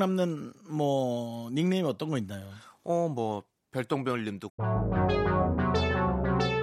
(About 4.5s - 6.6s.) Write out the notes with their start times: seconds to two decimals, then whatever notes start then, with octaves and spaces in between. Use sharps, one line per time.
4.58 A2 F#3
4.75 G#1
4.91 F#2 D#3 F#3
5.08 G#1 G#4
5.24 F#2 D#3 F#3
5.40 E2
5.57 C3 F#3
5.73 E2 A4
5.90 C3 F#3
6.06 C#2
6.23 C3 F#3
6.39 A4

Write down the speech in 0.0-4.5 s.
남는 뭐 닉네임 어떤 거 있나요? 어, 뭐, 별똥별님도